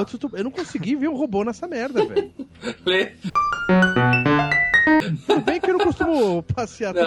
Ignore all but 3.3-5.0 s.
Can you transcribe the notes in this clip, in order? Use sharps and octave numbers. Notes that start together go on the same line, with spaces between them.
D6
F6
F#3
F#6
B2
E7
D3
F5
B6
A#6
D#4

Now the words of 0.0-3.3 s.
porra, eu não consegui ver um robô nessa merda, velho. Lê.